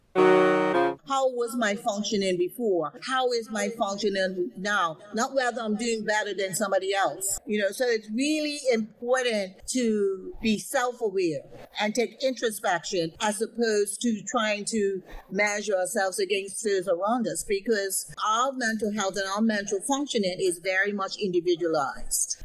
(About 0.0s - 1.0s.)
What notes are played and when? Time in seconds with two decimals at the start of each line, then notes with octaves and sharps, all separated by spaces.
0.16 D#3 F#3
0.73 C#3 F3